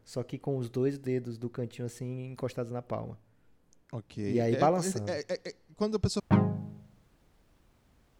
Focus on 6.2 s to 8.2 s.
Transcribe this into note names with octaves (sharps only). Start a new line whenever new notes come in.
G#2 C3 D#3 F#3 G#3